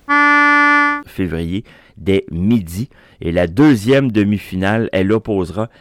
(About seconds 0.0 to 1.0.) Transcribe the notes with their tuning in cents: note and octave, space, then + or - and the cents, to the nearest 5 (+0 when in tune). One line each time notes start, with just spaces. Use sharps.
D4 -15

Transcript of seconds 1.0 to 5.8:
février dès midi. Et la deuxième demi-finale, elle opposera